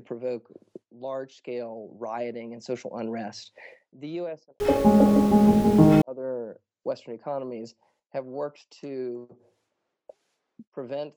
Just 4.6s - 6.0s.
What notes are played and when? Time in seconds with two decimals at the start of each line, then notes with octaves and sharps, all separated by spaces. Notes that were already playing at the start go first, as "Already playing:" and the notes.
Already playing: G#4
4.68 C#4
4.84 G#3
5.00 C#4
5.16 C#4
5.31 G#3
5.47 G#3
5.64 G#3
5.78 D#3